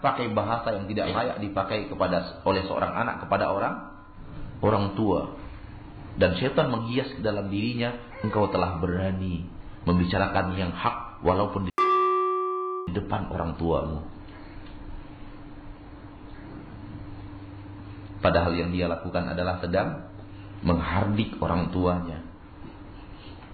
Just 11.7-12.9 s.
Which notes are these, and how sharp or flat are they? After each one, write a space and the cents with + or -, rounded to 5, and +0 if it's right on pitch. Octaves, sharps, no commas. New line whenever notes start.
F#4 +0 D6 -5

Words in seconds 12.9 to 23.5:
di depan orang tuamu. Padahal yang dia lakukan adalah sedang menghardik orang tuanya.